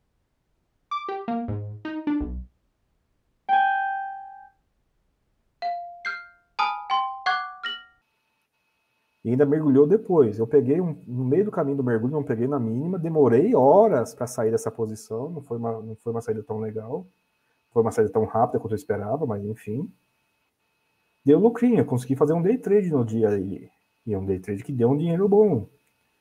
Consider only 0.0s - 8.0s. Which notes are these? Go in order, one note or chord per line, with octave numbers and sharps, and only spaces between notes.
D6
G4
A#3
G#2
D#4
D4
B1
G5 G#5
F5
F6 G6 C7
G#5 A5 B5 D#6 F6
G5 C6
F#5 C#6 D6 F#6 G#6
F6 A#6 F#7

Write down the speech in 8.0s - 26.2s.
E ainda mergulhou depois. Eu peguei um, no meio do caminho do mergulho, não peguei na mínima, demorei horas para sair dessa posição, não foi, uma, não foi uma saída tão legal, foi uma saída tão rápida quanto eu esperava, mas enfim. Deu lucrinho, consegui fazer um day trade no dia aí. E é um day trade que deu um dinheiro bom.